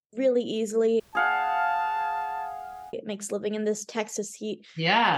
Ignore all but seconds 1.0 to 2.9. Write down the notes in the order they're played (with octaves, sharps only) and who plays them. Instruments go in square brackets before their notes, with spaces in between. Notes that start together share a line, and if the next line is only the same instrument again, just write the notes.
[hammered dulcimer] G#4 F5 F#5 [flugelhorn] A5